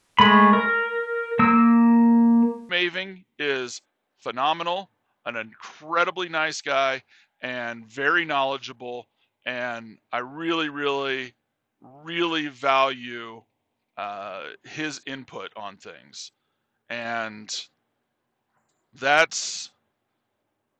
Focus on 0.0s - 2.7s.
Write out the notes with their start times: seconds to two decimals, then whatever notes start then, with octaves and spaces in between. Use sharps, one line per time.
0.19 G#3 A3 B5
0.53 A#4
1.39 A#3 E6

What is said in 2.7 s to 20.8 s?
Maving is phenomenal, an incredibly nice guy, and very knowledgeable. And I really, really, really value uh, his input on things, and that's